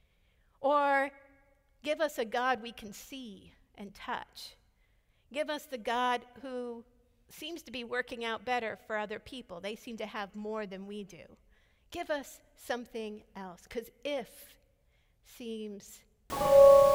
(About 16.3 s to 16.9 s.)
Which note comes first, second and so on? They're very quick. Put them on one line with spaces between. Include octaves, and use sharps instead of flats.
C#6 G#5 D5 C#5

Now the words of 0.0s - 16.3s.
Or give us a God we can see and touch Give us the God who seems to be working out better for other people. They seem to have more than we do. Give us something else, because if seems